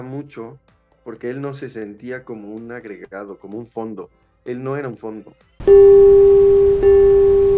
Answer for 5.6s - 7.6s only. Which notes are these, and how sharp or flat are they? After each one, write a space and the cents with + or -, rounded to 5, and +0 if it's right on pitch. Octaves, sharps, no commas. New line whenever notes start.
G4 +20
G4 +15